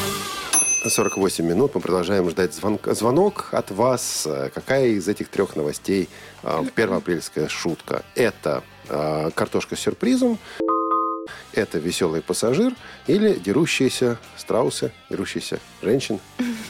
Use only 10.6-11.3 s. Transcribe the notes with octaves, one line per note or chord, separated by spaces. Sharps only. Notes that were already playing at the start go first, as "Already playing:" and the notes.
Already playing: E4 A4 C5
C6 D#6
C6 D#6